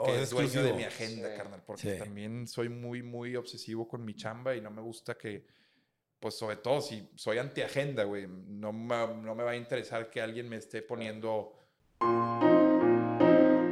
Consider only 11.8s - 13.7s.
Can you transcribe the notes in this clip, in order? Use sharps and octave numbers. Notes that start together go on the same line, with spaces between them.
A#2 C6
F3 C4 D#4
A#2
F3 C4 D#4